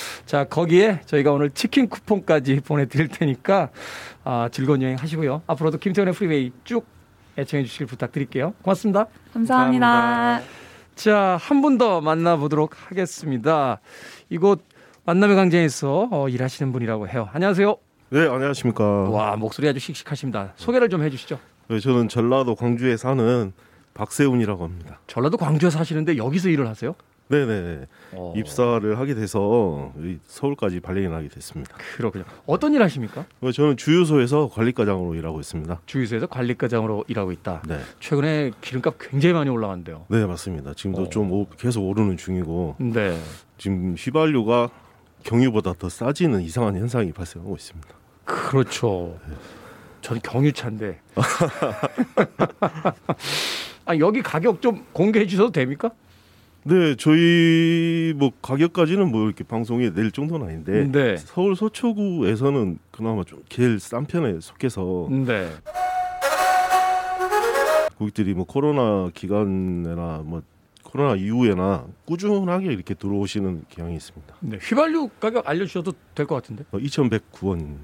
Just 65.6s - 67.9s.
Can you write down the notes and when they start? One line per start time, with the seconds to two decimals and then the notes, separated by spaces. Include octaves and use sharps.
65.66 D#5
65.73 F#5
66.22 C#5
66.30 D#5
66.37 F#5
66.70 F#5
67.18 F#4
67.30 G#4
67.41 A#4
67.53 C#5
67.65 D#5